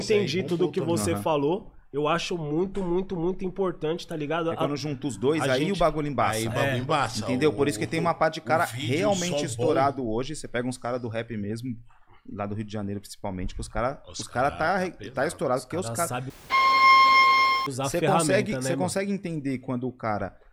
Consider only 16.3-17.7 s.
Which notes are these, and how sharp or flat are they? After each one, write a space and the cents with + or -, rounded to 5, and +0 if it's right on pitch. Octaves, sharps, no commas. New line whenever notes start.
C6 +30